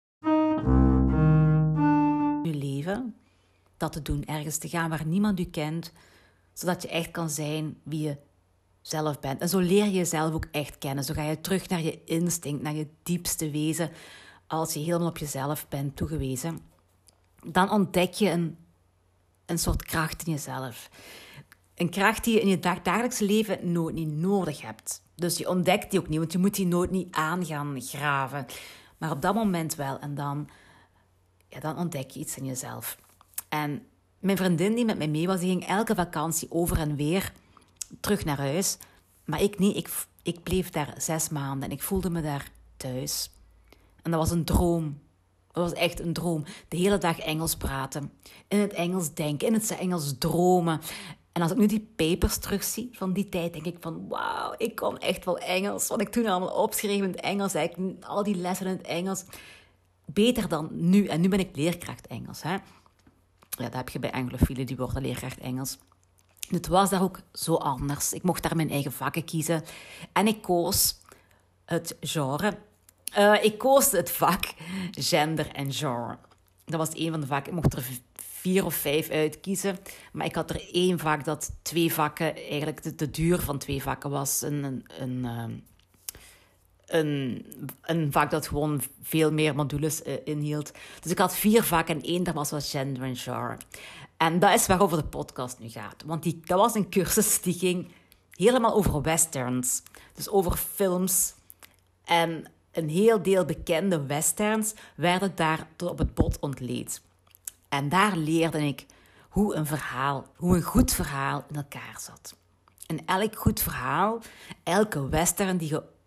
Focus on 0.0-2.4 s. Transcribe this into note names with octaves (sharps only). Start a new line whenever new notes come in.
D#4
C2
D#3
D4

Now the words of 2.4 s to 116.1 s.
je leven dat te doen, ergens te gaan waar niemand u kent, zodat je echt kan zijn wie je zelf bent. En zo leer je jezelf ook echt kennen. Zo ga je terug naar je instinct, naar je diepste wezen, als je helemaal op jezelf bent toegewezen, dan ontdek je een, een soort kracht in jezelf. Een kracht die je in je dagelijkse leven nooit niet nodig hebt. Dus je ontdekt die ook niet, want je moet die nooit niet aan gaan graven. Maar op dat moment wel. En dan, ja, dan ontdek je iets in jezelf. En mijn vriendin die met mij mee was, die ging elke vakantie over en weer terug naar huis. Maar ik niet. Ik, ik bleef daar zes maanden en ik voelde me daar thuis. En dat was een droom. Dat was echt een droom. De hele dag Engels praten. In het Engels denken. In het Engels dromen. En als ik nu die papers terugzie van die tijd, denk ik van wauw, ik kon echt wel Engels. Wat ik toen allemaal opschreef in het Engels, eigenlijk al die lessen in het Engels. Beter dan nu. En nu ben ik leerkracht Engels. Hè? Ja, dat heb je bij Anglofielen, die worden leerkracht Engels. Het was daar ook zo anders. Ik mocht daar mijn eigen vakken kiezen. En ik koos het genre uh, ik koos het vak gender en genre. Dat was een van de vakken. Ik mocht er vier of vijf uitkiezen. Maar ik had er één vak dat twee vakken, eigenlijk de, de duur van twee vakken was. Een, een, een, ehm, een, een vak dat gewoon veel meer modules uh, inhield. Dus ik had vier vakken en één dat was gender and genre. En dat is waarover de podcast nu gaat. Want die, dat was een cursus die ging helemaal over westerns. Dus over films. En een heel deel bekende westerns werden daar tot op het bot ontleed. En daar leerde ik hoe een verhaal, hoe een goed verhaal in elkaar zat. En elk goed verhaal, elke western die je